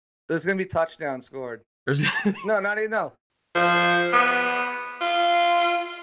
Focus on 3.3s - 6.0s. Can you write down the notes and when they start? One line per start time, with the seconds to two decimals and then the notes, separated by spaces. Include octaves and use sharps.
3.55 F3
4.13 B3
5.01 F4